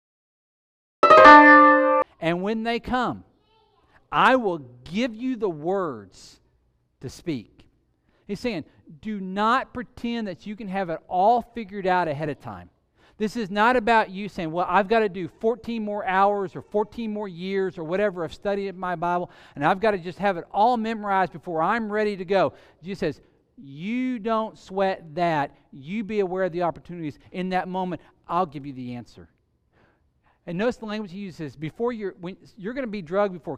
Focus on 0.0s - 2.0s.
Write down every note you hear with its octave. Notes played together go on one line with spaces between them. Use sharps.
E5
D#5
C5
D4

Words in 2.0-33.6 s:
And when they come, I will give you the words to speak. He's saying, do not pretend that you can have it all figured out ahead of time. This is not about you saying, well, I've got to do 14 more hours or 14 more years or whatever of studying my Bible, and I've got to just have it all memorized before I'm ready to go. Jesus says, you don't sweat that. You be aware of the opportunities. In that moment, I'll give you the answer. And notice the language he uses before you're, when, you're going to be drugged before